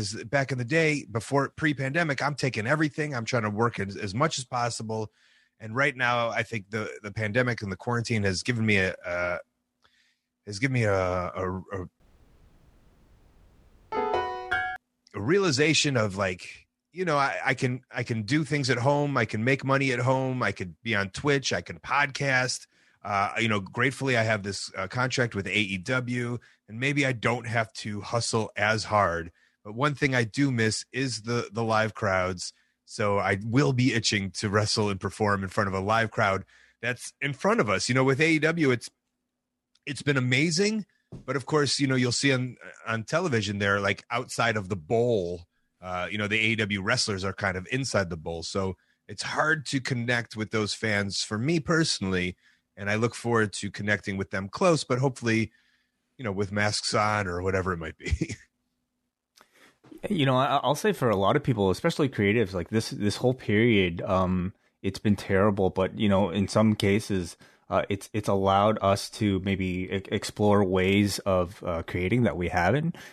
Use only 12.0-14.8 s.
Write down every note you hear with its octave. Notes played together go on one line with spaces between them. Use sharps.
B3 G#4 A4
F#4 B4
F#5 F6 G6 G#6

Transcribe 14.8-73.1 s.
a realization of like you know, I, I, can I can do things at home. I can make money at home. I could be on Twitch. I can podcast. Uh, you know, gratefully, I have this uh, contract with AEW, and maybe I don't have to hustle as hard. But one thing I do miss is the the live crowds. So I will be itching to wrestle and perform in front of a live crowd that's in front of us. You know, with AEW, it's it's been amazing, but of course, you know, you'll see on on television there, like outside of the bowl uh, you know, the AEW wrestlers are kind of inside the bowl. So it's hard to connect with those fans for me personally. And I look forward to connecting with them close, but hopefully, you know, with masks on or whatever it might be. you know, I'll say for a lot of people, especially creatives, like this this whole period, um, it's been terrible. But you know, in some cases, uh, it's it's allowed us to maybe explore ways of uh, creating that we haven't,